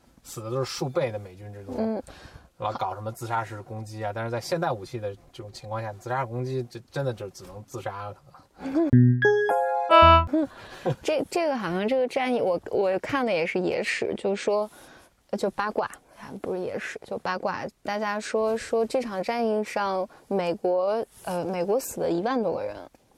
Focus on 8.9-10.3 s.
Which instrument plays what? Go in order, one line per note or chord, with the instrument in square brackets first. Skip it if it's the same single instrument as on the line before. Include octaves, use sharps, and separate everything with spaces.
[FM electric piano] B2
G#4 G#6
C5 F5 G#5
[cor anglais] E4 [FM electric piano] D#5
[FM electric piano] E2